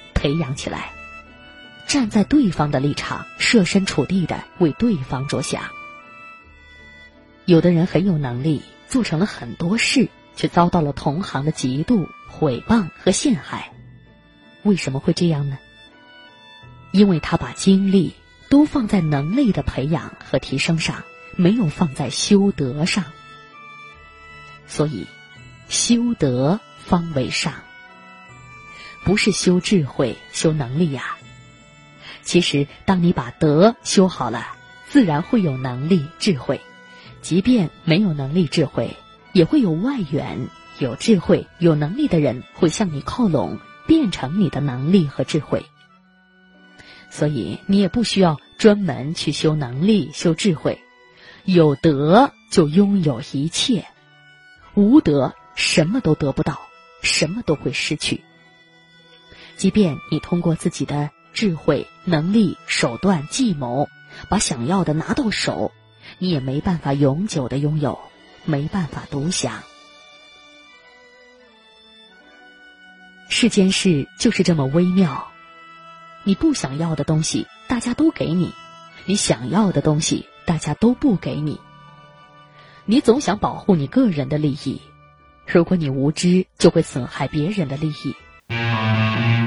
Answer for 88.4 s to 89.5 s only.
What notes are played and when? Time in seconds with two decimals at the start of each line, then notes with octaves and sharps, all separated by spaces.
88.51 A#2
88.72 A2
88.94 A2
89.16 A#2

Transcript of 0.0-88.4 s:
培养起来，站在对方的立场，设身处地的为对方着想。有的人很有能力，做成了很多事，却遭到了同行的嫉妒、毁谤和陷害。为什么会这样呢？因为他把精力都放在能力的培养和提升上，没有放在修德上。所以，修德方为上。不是修智慧、修能力呀。其实，当你把德修好了，自然会有能力、智慧。即便没有能力、智慧，也会有外援、有智慧、有能力的人会向你靠拢，变成你的能力和智慧。所以，你也不需要专门去修能力、修智慧。有德就拥有一切，无德什么都得不到，什么都会失去。即便你通过自己的智慧、能力、手段、计谋，把想要的拿到手，你也没办法永久的拥有，没办法独享。世间事就是这么微妙，你不想要的东西，大家都给你；你想要的东西，大家都不给你。你总想保护你个人的利益，如果你无知，就会损害别人的利益。